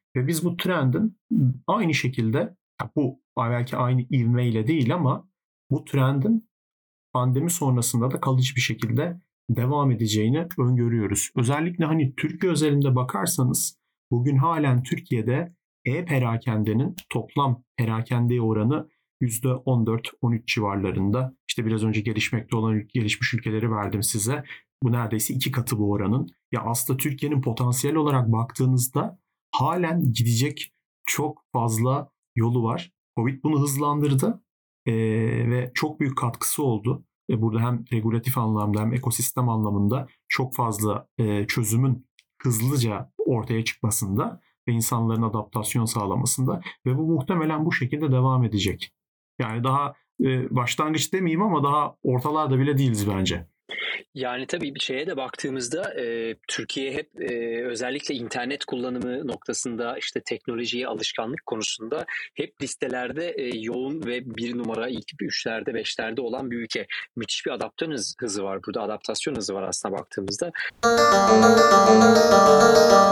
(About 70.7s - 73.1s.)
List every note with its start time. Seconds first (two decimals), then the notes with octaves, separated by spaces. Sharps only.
70.83 A#3
70.98 D4
71.12 G3
71.28 A2
71.42 A#3
71.57 D4
71.71 G3
71.86 A2
72.01 A#3
72.15 D#4
72.31 G3
72.46 D3
72.61 A#3
72.75 D#4
72.90 G3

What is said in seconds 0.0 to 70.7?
Ve biz bu trendin aynı şekilde bu belki aynı ivmeyle değil ama bu trendin pandemi sonrasında da kalıcı bir şekilde devam edeceğini öngörüyoruz. Özellikle hani Türkiye özelinde bakarsanız bugün halen Türkiye'de e-perakendenin toplam perakende oranı %14-13 civarlarında. İşte biraz önce gelişmekte olan gelişmiş ülkeleri verdim size. Bu neredeyse iki katı bu oranın. Ya aslında Türkiye'nin potansiyel olarak baktığınızda halen gidecek çok fazla yolu var. Covid bunu hızlandırdı e, ve çok büyük katkısı oldu. E, burada hem regulatif anlamda hem ekosistem anlamında çok fazla e, çözümün hızlıca ortaya çıkmasında ve insanların adaptasyon sağlamasında ve bu muhtemelen bu şekilde devam edecek. Yani daha e, başlangıç demeyeyim ama daha ortalarda bile değiliz bence. Yani tabii bir şeye de baktığımızda e, Türkiye hep e, özellikle internet kullanımı noktasında işte teknolojiye alışkanlık konusunda hep listelerde e, yoğun ve bir numara ilk üçlerde beşlerde olan bir ülke. Müthiş bir adaptasyon hızı var burada adaptasyon hızı var aslında baktığımızda.